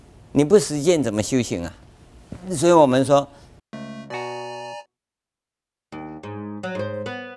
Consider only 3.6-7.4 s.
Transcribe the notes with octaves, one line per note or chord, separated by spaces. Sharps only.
C#2 A3
B2 F#4 D5 G#5 A#5
D#2
G#2
F#3
G#2 C5
B3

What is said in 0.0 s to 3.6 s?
你不实践怎么修行啊？所以我们说，